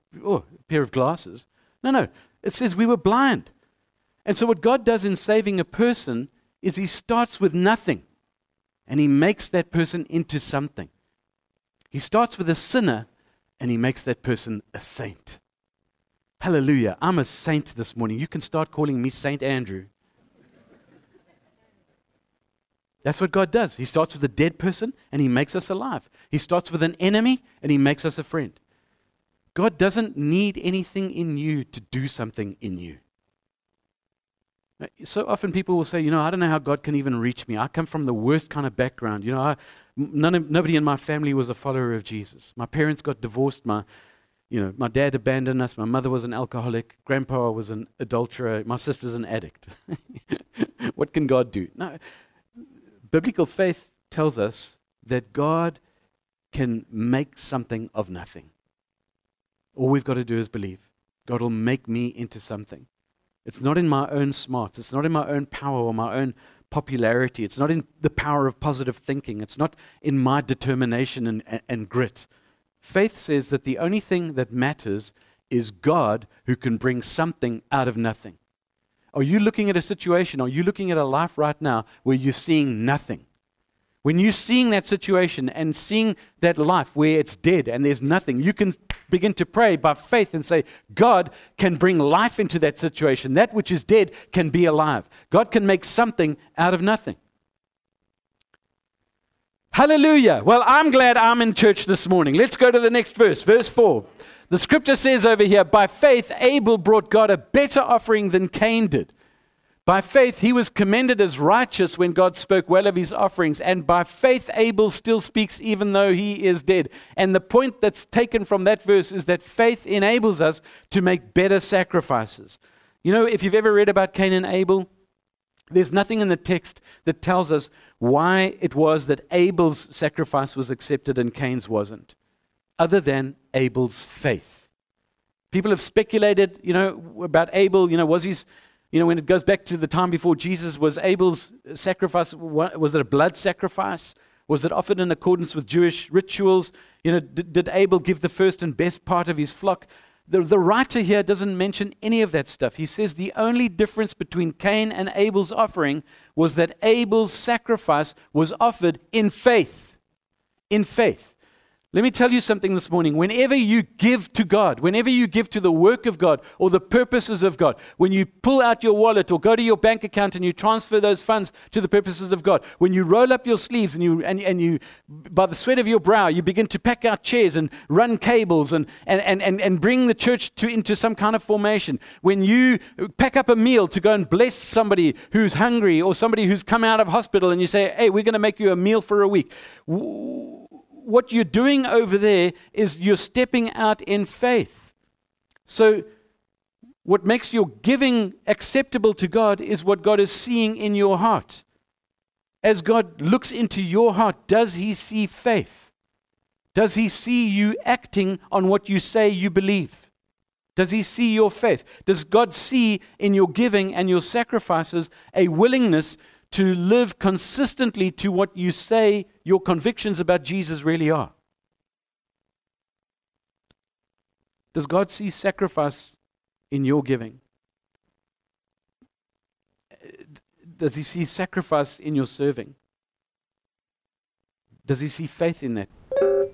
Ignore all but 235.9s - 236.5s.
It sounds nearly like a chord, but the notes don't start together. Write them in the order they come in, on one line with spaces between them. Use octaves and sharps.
C5 C#5 G4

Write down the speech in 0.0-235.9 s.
oh, a pair of glasses. No, no. It says we were blind. And so, what God does in saving a person is He starts with nothing and He makes that person into something. He starts with a sinner and He makes that person a saint. Hallelujah. I'm a saint this morning. You can start calling me Saint Andrew. That's what God does. He starts with a dead person and he makes us alive. He starts with an enemy and he makes us a friend. God doesn't need anything in you to do something in you. So often people will say, you know, I don't know how God can even reach me. I come from the worst kind of background. You know, I, none of, nobody in my family was a follower of Jesus. My parents got divorced. My, you know, my dad abandoned us. My mother was an alcoholic. Grandpa was an adulterer. My sister's an addict. what can God do? No, Biblical faith tells us that God can make something of nothing. All we've got to do is believe. God will make me into something. It's not in my own smarts. It's not in my own power or my own popularity. It's not in the power of positive thinking. It's not in my determination and, and, and grit. Faith says that the only thing that matters is God who can bring something out of nothing. Are you looking at a situation? Are you looking at a life right now where you're seeing nothing? When you're seeing that situation and seeing that life where it's dead and there's nothing, you can begin to pray by faith and say, God can bring life into that situation. That which is dead can be alive. God can make something out of nothing. Hallelujah. Well, I'm glad I'm in church this morning. Let's go to the next verse, verse 4. The scripture says over here, by faith, Abel brought God a better offering than Cain did. By faith, he was commended as righteous when God spoke well of his offerings. And by faith, Abel still speaks even though he is dead. And the point that's taken from that verse is that faith enables us to make better sacrifices. You know, if you've ever read about Cain and Abel, there's nothing in the text that tells us why it was that Abel's sacrifice was accepted and Cain's wasn't other than Abel's faith. People have speculated, you know, about Abel. You know, was his, you know, when it goes back to the time before Jesus, was Abel's sacrifice, was it a blood sacrifice? Was it offered in accordance with Jewish rituals? You know, did, did Abel give the first and best part of his flock? The, the writer here doesn't mention any of that stuff. He says the only difference between Cain and Abel's offering was that Abel's sacrifice was offered in faith. In faith. Let me tell you something this morning. Whenever you give to God, whenever you give to the work of God or the purposes of God, when you pull out your wallet or go to your bank account and you transfer those funds to the purposes of God, when you roll up your sleeves and you, and, and you by the sweat of your brow, you begin to pack out chairs and run cables and, and, and, and, and bring the church to, into some kind of formation, when you pack up a meal to go and bless somebody who's hungry or somebody who's come out of hospital and you say, hey, we're going to make you a meal for a week what you're doing over there is you're stepping out in faith. So, what makes your giving acceptable to God is what God is seeing in your heart. As God looks into your heart, does He see faith? Does He see you acting on what you say you believe? Does He see your faith? Does God see in your giving and your sacrifices a willingness to live consistently to what you say your convictions about Jesus really are. Does God see sacrifice in your giving? Does he see sacrifice in your serving? Does he see faith in that?